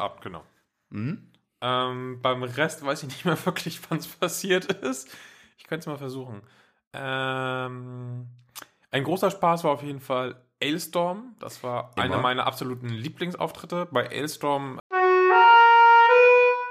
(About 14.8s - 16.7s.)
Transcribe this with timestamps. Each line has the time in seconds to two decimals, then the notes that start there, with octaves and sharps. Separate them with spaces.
14.92 F#4
15.31 A#4
16.09 B4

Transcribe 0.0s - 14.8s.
Abend, genau. Ähm, beim Rest weiß ich nicht mehr wirklich, wann es passiert ist. Ich könnte es mal versuchen. Ähm, ein großer Spaß war auf jeden Fall Ailstorm. Das war Immer. einer meiner absoluten Lieblingsauftritte. Bei Ailstorm